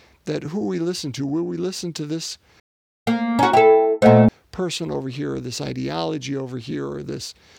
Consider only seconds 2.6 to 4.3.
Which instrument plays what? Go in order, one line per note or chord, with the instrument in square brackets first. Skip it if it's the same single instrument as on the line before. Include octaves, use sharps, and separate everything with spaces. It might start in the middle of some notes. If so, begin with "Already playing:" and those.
[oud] A#3
[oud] C#4 F#4 [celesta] A#5
[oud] E4 A4 [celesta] G5
[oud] A#2 A3 [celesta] C5 D#5 F#5